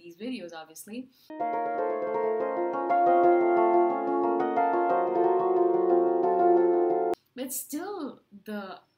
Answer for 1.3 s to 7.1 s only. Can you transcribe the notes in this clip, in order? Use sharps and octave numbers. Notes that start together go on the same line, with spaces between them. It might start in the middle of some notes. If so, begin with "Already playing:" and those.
Already playing: D#4 D#5
A#3 C#5 F5
A#3 A#4 C#5
A#4 C#5
D#4 A4 C5
A3 C#5
A3 C5
A#4 C#5
A3
C#4 C5 D#5
F4
C#4
F4 C#5 F5
C4 C5 D#5
F4 C#5 F5
A3
A3
F4
C#4
C#4
A#3
A#3 D#5 F#5
A#3 F5 A5
F4 C#5 F5
F#3 C5 D#5
A#3
F4 A4
F#3
F#3 F#4
F4
F#3
C4 F4
F#3
F#3 F4 A4
F#3 F4 A4
C4 F4 A4
D#4 F#4
F#3 F4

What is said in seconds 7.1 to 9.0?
but still the